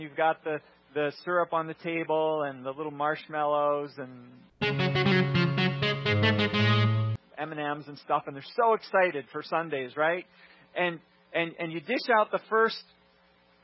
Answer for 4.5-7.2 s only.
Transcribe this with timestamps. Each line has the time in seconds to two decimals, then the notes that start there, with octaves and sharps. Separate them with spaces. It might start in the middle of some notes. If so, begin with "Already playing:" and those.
4.63 C#3 G#3
4.80 F#3
4.96 F#3
5.06 G3
5.12 F#3
5.35 F3
5.58 F#3
5.83 G#3
6.06 G#2 G#3
6.23 A3
6.39 G#3
6.54 A2 G#3